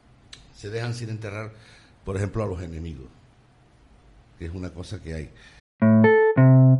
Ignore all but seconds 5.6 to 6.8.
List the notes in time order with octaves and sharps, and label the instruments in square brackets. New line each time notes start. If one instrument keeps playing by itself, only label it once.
[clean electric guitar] A2
A4
C3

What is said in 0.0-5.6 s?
se dejan sin enterrar, por ejemplo, a los enemigos, que es una cosa que hay.